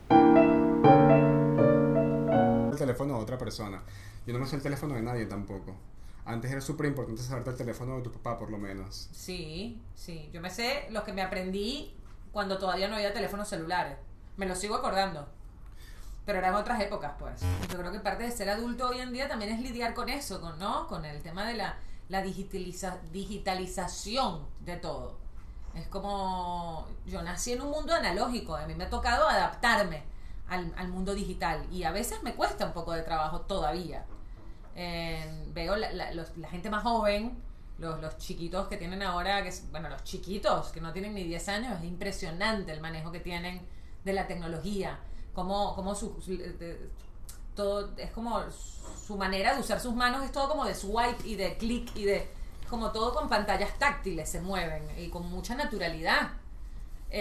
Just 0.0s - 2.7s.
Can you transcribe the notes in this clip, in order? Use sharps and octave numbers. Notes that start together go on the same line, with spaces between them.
E3 A#3 D4 G5
E5
D3 A#3 C#4 G5
E5
D3 A#3 C#4 D5
E5
E5
A#2 A#3 C#4 F#5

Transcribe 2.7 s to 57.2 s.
el teléfono de otra persona. Yo no me sé el teléfono de nadie tampoco. Antes era súper importante saberte el teléfono de tu papá, por lo menos. Sí, sí. Yo me sé los que me aprendí cuando todavía no había teléfonos celulares. Me los sigo acordando. Pero eran otras épocas, pues. Yo creo que parte de ser adulto hoy en día también es lidiar con eso, con, ¿no? Con el tema de la, la digitaliza- digitalización de todo. Es como. Yo nací en un mundo analógico. A mí me ha tocado adaptarme al, mundo digital. Y a veces me cuesta un poco de trabajo todavía. Eh, veo la, la- gente más joven, los, chiquitos que tienen ahora, bueno, los chiquitos que no tienen ni 10 años, es impresionante el manejo que tienen de la tecnología, como, como su, de- todo, es como su manera de usar sus manos es todo como de swipe y de clic y de, como todo con pantallas táctiles se mueven y con mucha naturalidad.